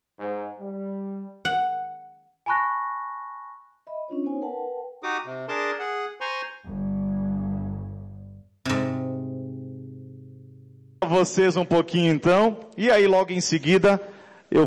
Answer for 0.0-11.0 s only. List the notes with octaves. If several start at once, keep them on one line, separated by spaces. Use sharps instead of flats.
G#2
G3
F#5
G#5 A5 B5 C#6 F#6 A#6
D#5 E5 B5
C#4 D4 F4 C#5
B3 D#4 C5 C#5 G#5
A#4 B4 F#5 G5 A5
D#4 F#4 G4 D6 D#6
C3
D4 G#4 A#4 A5 C6 D6
G#4 F#5
C5 G#5 A#5 C6 C#6
G1 G2
G#2 C3